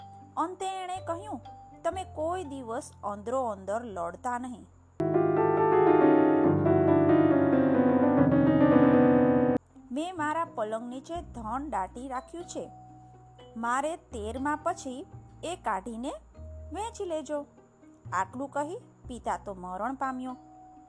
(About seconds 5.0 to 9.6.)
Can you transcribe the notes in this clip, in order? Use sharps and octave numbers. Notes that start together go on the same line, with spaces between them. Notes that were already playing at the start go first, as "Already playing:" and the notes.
Already playing: G#2 D#3 E4 F#4
F4 G4
G4 A4
G4 A4
F#4 G#4
D#4 F4
C#4 D#4
G2 D3 F3 D#4 F4
E4 F#4
D4 E4
D#4 F4
C#4 D#4
C4
B3
C4
C4 D4
F2 C3 D#3 B3 C#4
C#4 D#4
C#4 D#4
C4 D4
B3 C#4
C4
B3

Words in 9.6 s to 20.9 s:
મેં મારા પલંગ નીચે ધન દાટી રાખ્યું છે. મારે તેરમાં પછી એ કાઢીને વેચી લેજો. આટલું કહી પિતા તો મરણ પામ્યો.